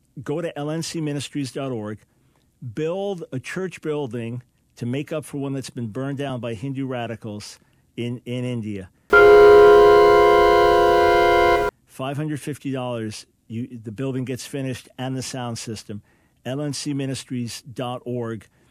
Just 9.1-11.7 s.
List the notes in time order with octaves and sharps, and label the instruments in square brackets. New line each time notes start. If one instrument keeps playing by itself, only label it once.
[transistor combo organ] F4 B4 C5 [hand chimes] G#4 F6